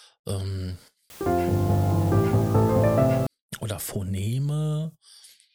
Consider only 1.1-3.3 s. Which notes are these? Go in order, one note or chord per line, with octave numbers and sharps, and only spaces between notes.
G4
F2 F4
G1
G1
E3
A1 G4
A1
A1 A4
C5
A1
D5
C3 E5